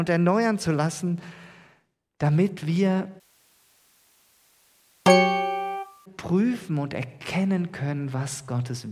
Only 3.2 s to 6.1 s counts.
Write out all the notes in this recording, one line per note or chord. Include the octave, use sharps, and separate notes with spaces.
F#3 G4 C#5 C#7